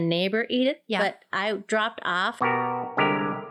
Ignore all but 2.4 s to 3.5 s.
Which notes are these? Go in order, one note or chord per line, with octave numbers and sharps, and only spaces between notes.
B2 F#4 G4 A#4
C2 D3 G#3 G4 A#4